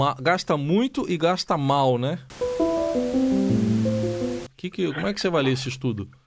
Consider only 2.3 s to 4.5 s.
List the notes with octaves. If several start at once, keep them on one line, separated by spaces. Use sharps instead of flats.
B4
E4
D5
B3
C4
G3
A2
A2
C5
F4
B3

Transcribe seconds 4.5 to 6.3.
Que, que, como é que você ler esse estudo?